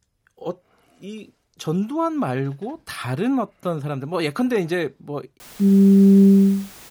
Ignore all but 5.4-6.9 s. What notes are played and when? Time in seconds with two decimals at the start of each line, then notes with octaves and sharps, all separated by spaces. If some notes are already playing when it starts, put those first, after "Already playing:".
5.61 G3